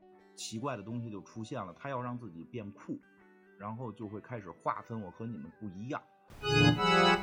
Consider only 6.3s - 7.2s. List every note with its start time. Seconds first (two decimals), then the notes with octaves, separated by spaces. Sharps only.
6.43 E2 A#2 D3 G#4 D#6 F#6
6.77 F3 G3 G#4 F#5 B5 E6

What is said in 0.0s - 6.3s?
奇怪的东西就出现了。他要让自己变酷，然后就会开始划分我和你们不一样，